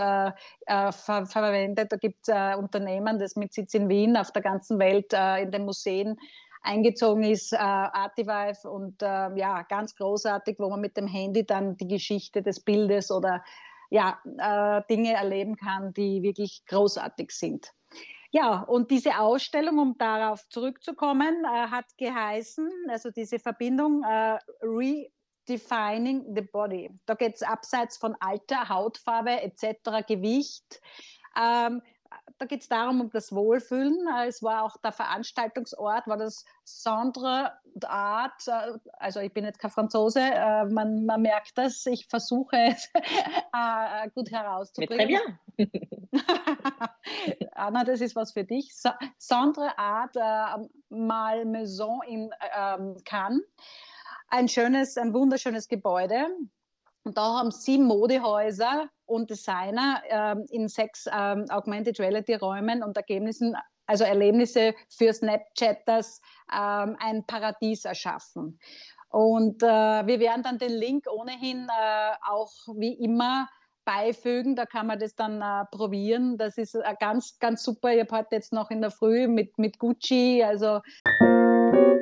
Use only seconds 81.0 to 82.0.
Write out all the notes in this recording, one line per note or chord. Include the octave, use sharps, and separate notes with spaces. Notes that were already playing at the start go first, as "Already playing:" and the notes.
A6 A#6
A#3 F4 A#4 C5
B3 C4 F#4 G4 C#5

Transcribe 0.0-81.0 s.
äh, äh, ver verwendet. Da gibt es äh, Unternehmen, das mit Sitz in Wien auf der ganzen Welt äh, in den Museen eingezogen ist, äh, Artivive und äh, ja, ganz großartig, wo man mit dem Handy dann die Geschichte des Bildes oder ja, äh, Dinge erleben kann, die wirklich großartig sind. Ja, und diese Ausstellung, um darauf zurückzukommen, äh, hat geheißen, also diese Verbindung äh, Redefining the Body. Da geht es abseits von Alter, Hautfarbe etc., Gewicht. Ähm, da geht es darum, um das Wohlfühlen. Es war auch der Veranstaltungsort, war das Centre d'Art. Also ich bin jetzt kein Franzose, äh, man, man merkt das. Ich versuche es äh, gut herauszubringen. Anna, das ist was für dich. Centre Art äh, Malmaison in ähm, Cannes. Ein schönes, ein wunderschönes Gebäude. Und da haben sieben Modehäuser und Designer ähm, in sechs ähm, Augmented Reality Räumen und Ergebnissen, also Erlebnisse für Snapchatters ähm, ein Paradies erschaffen. Und äh, wir werden dann den Link ohnehin äh, auch wie immer beifügen, da kann man das dann äh, probieren. Das ist äh, ganz, ganz super. Ich habe heute jetzt noch in der Früh mit, mit Gucci also